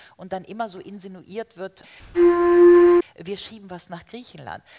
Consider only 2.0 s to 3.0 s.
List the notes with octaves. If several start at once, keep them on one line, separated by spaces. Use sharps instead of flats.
F4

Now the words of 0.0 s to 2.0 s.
und dann immer so insinuiert wird,